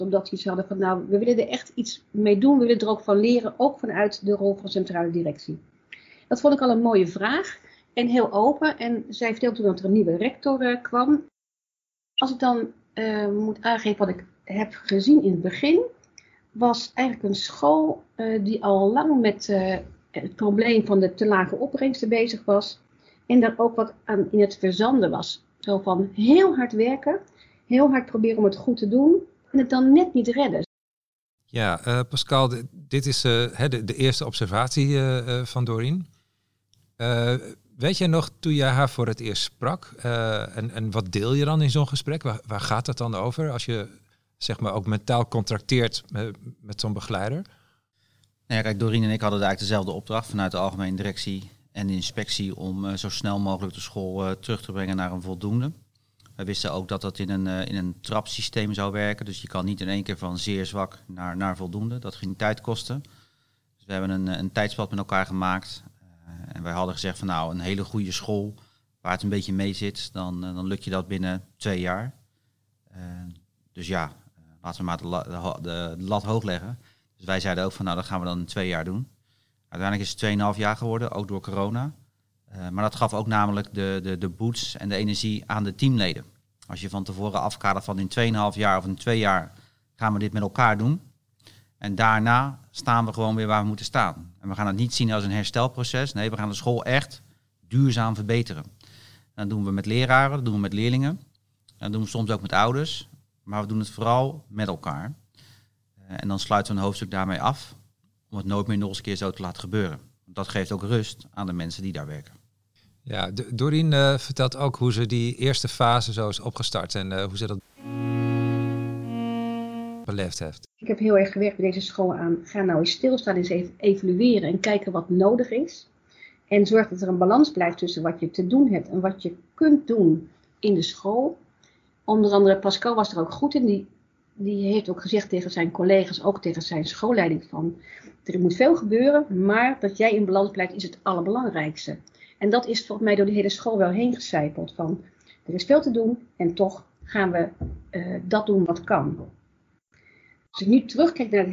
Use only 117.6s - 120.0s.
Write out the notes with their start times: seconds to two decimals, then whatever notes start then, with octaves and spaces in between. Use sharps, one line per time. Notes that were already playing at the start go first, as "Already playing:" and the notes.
117.81 A#2 C#4
119.06 A#3